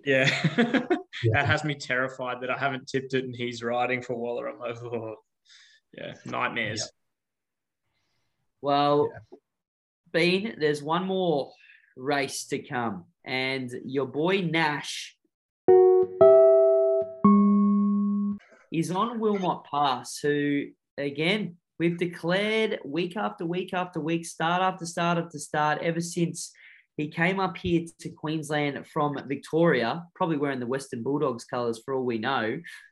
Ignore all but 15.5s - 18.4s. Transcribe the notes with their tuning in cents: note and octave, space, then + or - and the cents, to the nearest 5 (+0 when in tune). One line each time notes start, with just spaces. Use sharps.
F#4 +0 A#4 +0
G4 +0 E5 -15
G#3 -40 C#6 -20